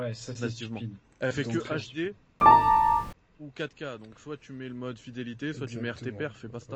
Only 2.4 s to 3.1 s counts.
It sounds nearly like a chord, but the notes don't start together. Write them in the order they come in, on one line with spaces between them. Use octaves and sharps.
D6 A5 A#5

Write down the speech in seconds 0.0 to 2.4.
Ouais, ça c'est Elle fait que HD